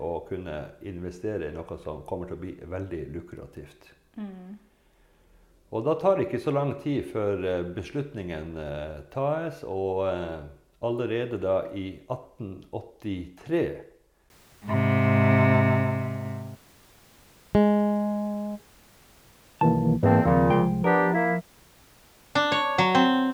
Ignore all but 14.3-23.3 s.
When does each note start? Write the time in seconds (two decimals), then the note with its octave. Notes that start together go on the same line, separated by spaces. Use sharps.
14.66 G#2 C3
17.55 G#3
19.61 B1 D#3 E3 A#3 A5
20.03 E2 G#2 E3 A#3 C4 A5
20.25 D#2 A#2 C#3 F3 C4
20.50 C2 F3 G#3 G5
20.84 B3 D4 G4 A#4
21.14 A#3 E4 E5
22.35 D4
22.52 C#5
22.78 F#3
22.95 C4